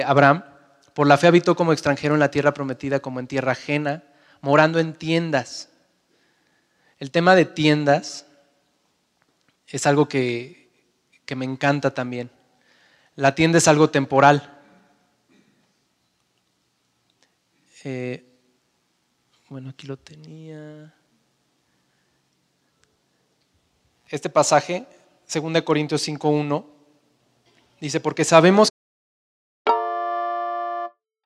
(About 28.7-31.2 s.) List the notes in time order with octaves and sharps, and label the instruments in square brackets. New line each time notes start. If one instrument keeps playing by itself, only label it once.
[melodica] F4 D5 [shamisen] A4 A#5